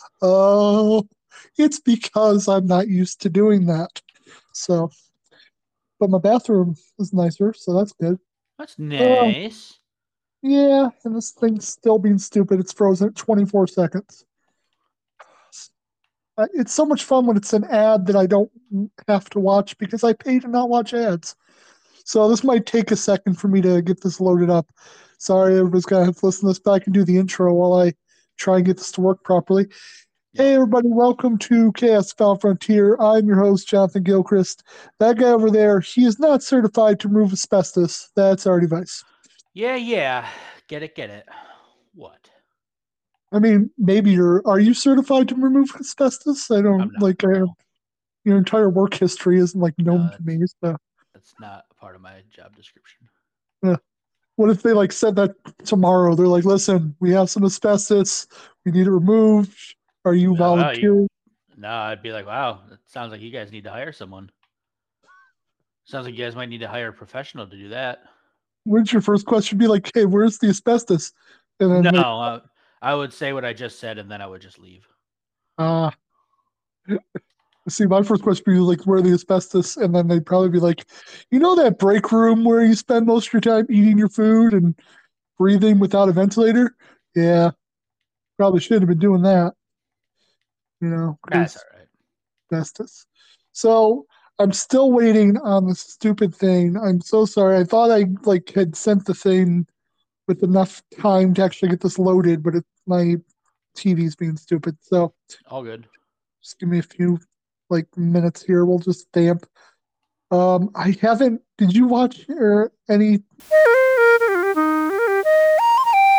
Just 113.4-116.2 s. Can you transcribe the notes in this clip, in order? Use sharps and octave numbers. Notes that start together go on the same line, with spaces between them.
D#5
A#4
C5
A#4
A#4
G4
F4
G4
D#4
G4
A#4
G4
D#5
A#5
C6
A#5
G5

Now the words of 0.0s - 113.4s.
oh, it's because I'm not used to doing that. So, but my bathroom is nicer, so that's good. That's uh, nice. Yeah, and this thing's still being stupid. It's frozen at 24 seconds. It's so much fun when it's an ad that I don't have to watch because I pay to not watch ads. So this might take a second for me to get this loaded up. Sorry, everybody's gonna have to listen to this, but I can do the intro while I try and get this to work properly. Hey everybody, welcome to Chaos Foul Frontier. I'm your host, Jonathan Gilchrist. That guy over there, he is not certified to remove asbestos. That's R T Vice. Yeah, yeah. Get it, get it. What? I mean, maybe you're. Are you certified to remove asbestos? I don't like. I, your entire work history isn't like known No, to me. So, That's not part of my job description. Yeah. what if they like said that tomorrow? They're like, "Listen, we have some asbestos. We need it removed. Are you wow, volunteering?" No, I'd be like, wow, it sounds like you guys need to hire someone. Sounds like you guys might need to hire a professional to do that. Wouldn't your first question be like, "Hey, where's the asbestos?" And then, No, like, uh, I would say what I just said and then I would just leave. ah. See, my first question would be like, "Where the asbestos?" And then they'd probably be like, "You know that break room where you spend most of your time eating your food and breathing without a ventilator?" Yeah, probably shouldn't have been doing that. You know, That's all right. asbestos. So I'm still waiting on the stupid thing. I'm so sorry. I thought I like had sent the thing with enough time to actually get this loaded, but it, my TV's being stupid. So All good. just give me a few like minutes here. We'll just stamp. Um, I haven't. Did you watch er, any